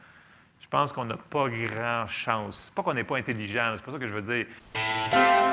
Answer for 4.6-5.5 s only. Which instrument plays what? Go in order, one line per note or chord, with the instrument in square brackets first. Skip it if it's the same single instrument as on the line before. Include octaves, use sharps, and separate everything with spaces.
[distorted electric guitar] A2
[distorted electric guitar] A3 [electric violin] C4 [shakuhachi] G4 [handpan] F5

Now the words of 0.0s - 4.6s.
je pense qu'on n'a pas grand chance. C'est pas qu'on n'est pas intelligent, c'est pas ça que je veux dire,